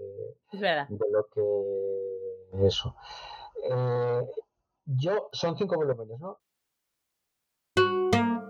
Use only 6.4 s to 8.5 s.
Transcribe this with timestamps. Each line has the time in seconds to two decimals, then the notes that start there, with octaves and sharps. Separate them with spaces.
7.77 F#4
8.13 A#3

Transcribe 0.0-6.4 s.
Es verdad. De lo que. Eso. Eh, yo, son cinco volúmenes, ¿no?